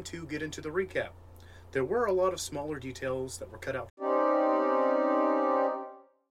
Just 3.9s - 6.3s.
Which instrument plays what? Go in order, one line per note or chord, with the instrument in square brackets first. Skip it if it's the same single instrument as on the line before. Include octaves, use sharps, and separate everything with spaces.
[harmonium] C4 C#4 D#4 G4 D5